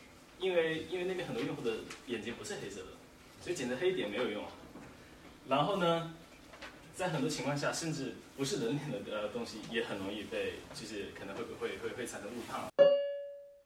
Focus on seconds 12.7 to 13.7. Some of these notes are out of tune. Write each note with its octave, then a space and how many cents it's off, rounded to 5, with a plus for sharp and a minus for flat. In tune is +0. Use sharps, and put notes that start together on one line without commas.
C#5 +40